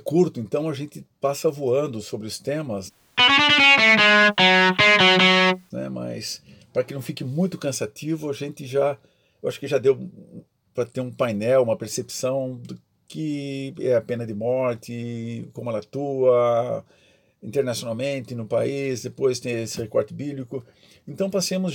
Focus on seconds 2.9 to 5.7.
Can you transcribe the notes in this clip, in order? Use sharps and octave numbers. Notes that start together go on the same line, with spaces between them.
B3
C#4
D4
D4
C#4
A3
G#3
F#3
G#3
F#3
F#3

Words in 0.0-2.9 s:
curto, então a gente passa voando sobre os temas,